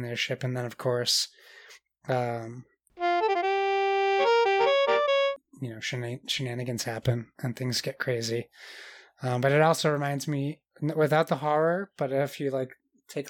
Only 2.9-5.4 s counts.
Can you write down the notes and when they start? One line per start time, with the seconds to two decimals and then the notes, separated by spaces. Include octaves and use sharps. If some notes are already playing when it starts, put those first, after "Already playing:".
2.99 F4
3.21 A4
3.28 G4
3.35 F4
3.42 G4
4.19 C#5
4.25 A#4
4.45 G4
4.60 A#4
4.66 C#5
4.87 G4 A#4 D5
5.08 C#5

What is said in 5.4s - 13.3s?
you know shena- shenanigans happen and things get crazy. Um, but it also reminds me without the horror but if you like take